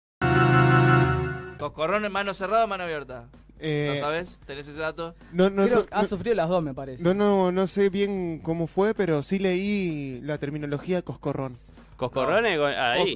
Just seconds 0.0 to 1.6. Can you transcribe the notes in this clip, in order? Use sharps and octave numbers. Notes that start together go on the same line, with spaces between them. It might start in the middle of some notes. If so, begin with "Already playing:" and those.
D#2 C3 F#3 F4 F#4 E6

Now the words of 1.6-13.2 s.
Coscorrón en mano cerrada o mano abierta. Eh, ¿No sabes? ¿Tenés ese dato? No, no, Creo no, que ha no- sufrido las dos, me parece. no, no, no sé bien cómo fue, pero sí leí la terminología coscorrón. Coscorrones con- ahí.